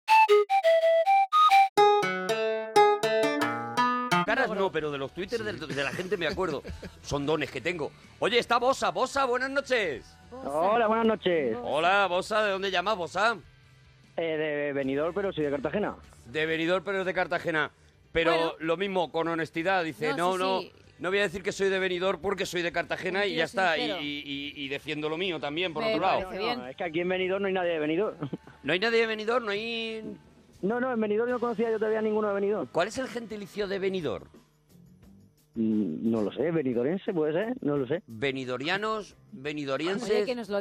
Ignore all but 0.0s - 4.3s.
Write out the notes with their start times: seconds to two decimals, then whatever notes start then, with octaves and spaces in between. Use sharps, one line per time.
0.09 A5
0.29 G#4
0.49 G5
0.63 E5
0.81 E5
1.06 G5
1.32 D#6
1.50 G5
1.77 G#4
2.02 F#3
2.29 A3
2.76 G#4
3.03 A3
3.23 D4
3.41 A#2
3.77 B3
4.11 F3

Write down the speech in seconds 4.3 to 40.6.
caras logro. no, pero de los twitters de, de la gente me acuerdo. Son dones que tengo. Oye, está Bosa, Bosa, buenas noches. Hola, buenas noches. Hola, Bosa, ¿de dónde llamas, Bosa? Eh, de Benidorm, pero soy de Cartagena. De Benidorm, pero es de Cartagena. Pero Bueno. lo mismo, con honestidad, dice, No, no, sí, no, sí. No voy a decir que soy de Benidorm porque soy de Cartagena y ya está. Y, y- defiendo lo mío también, por Me otro lado. parece bien. No, es que aquí en Benidorm no hay nadie de Benidorm. ¿No hay nadie de Benidorm? ¿No hay...? No, no, en Benidorm no conocía yo todavía ninguno de Benidorm. ¿Cuál es el gentilicio de Benidorm? Mm, No lo sé, benidorense puede ser, no lo sé. ¿Benidorianos? Oye, que nos lo